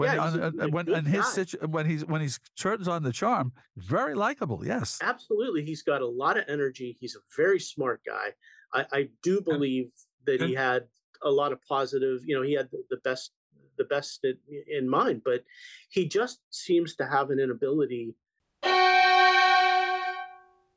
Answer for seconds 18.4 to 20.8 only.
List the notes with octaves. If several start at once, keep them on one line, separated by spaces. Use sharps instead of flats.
F#4 G5